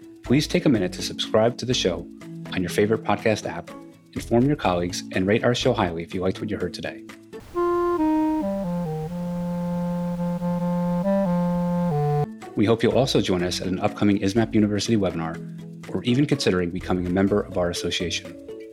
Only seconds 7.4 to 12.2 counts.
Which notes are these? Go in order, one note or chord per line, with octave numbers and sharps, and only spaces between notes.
F4
D#4
G3
F3
D#3
F3
F3
F3
F3
G3
F3
D3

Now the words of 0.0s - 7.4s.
Please take a minute to subscribe to the show on your favorite podcast app, inform your colleagues, and rate our show highly if you liked what you heard today.